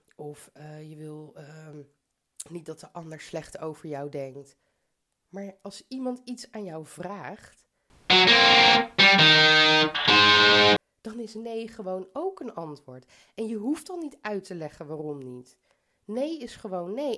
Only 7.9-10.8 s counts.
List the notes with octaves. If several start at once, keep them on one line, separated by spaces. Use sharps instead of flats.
F#3
A#3 C4
G3
D#3
G#3 C5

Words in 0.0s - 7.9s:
Of uh, je wil uh, niet dat de ander slecht over jou denkt. Maar als iemand iets aan jou vraagt,